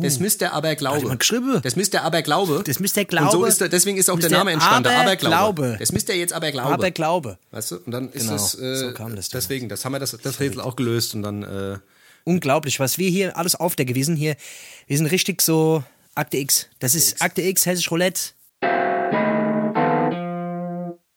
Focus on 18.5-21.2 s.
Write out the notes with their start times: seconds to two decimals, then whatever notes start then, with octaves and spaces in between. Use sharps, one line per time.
18.63 F#4 G#4 C5 E5 F5 G5
19.11 D#2 A3 G#4 D#5 B5
19.75 D#2 D#3 F3 B3 F4 A4
20.11 F3